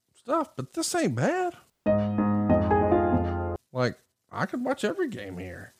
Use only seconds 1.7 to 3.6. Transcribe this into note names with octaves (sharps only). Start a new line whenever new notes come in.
G#2 D#5
G#2
F2 D#5
G#4 G#5
G#3
F4 F5
F2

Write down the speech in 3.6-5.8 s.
Like I could watch every game here.